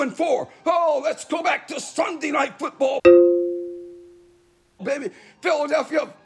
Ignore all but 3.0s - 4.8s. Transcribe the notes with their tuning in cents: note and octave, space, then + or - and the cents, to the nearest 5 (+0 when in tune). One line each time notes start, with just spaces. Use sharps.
F4 +0 C5 +0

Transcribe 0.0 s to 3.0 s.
and 4. Oh, let's go back to Sunday night football,